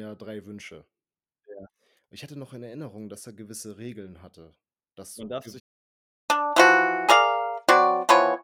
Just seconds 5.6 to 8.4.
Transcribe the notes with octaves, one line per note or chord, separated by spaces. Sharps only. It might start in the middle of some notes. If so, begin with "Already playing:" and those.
D4
E3 F3 F#4
G#4 A#4 D5 F5
F#3 C4 F#4 D5
E3 F3 B3 C#5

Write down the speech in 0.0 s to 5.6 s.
ja drei Wünsche. Ja. Ich hatte noch in Erinnerung, dass er gewisse Regeln hatte. Dass Man so darf sich